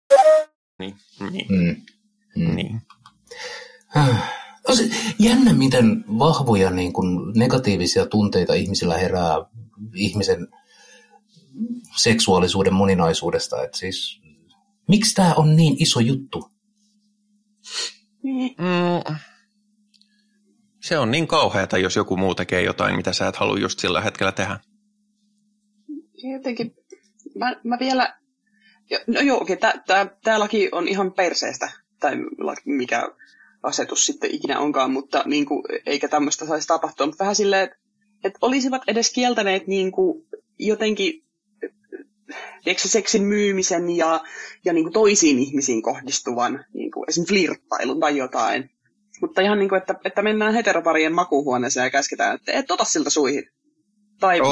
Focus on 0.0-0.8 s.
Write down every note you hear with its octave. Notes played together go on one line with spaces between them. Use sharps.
C#5
G5
D#5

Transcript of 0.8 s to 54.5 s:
niin, niin, Hmm. Hmm. niin. Se jännä, miten vahvoja niin kuin negatiivisia tunteita ihmisillä herää ihmisen seksuaalisuuden moninaisuudesta. Et siis, miksi tämä on niin iso juttu? Mm, se on niin kauheata, jos joku muu tekee jotain, mitä sä et halua just sillä hetkellä tehdä. jotenkin, mä, mä vielä, no joo, okei, okay, tämä laki on ihan perseestä, tai mikä asetus sitten ikinä onkaan, mutta niin kuin, eikä tämmöistä saisi tapahtua, mutta vähän silleen, että et olisivat edes kieltäneet niin kuin, jotenkin tiedätkö, seksin myymisen ja, ja niin kuin toisiin ihmisiin kohdistuvan, niin kuin esimerkiksi flirttailun tai jotain. Mutta ihan niin kuin, että, että mennään heteroparien makuuhuoneeseen ja käsketään, että et ota siltä suihin. Tai Oh